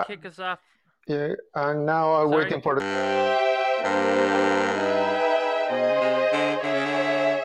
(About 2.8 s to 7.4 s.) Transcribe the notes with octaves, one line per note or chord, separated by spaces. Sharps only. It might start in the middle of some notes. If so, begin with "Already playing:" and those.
Already playing: G2
G4 C5 E5 G5
G2 A#3 D4 G4 C5
D#4 G#4 B4 E5 G5
B2 G#4 C5 D#5
C#3
C3
D3
D3 G#4 C#5 E5
C#3
D3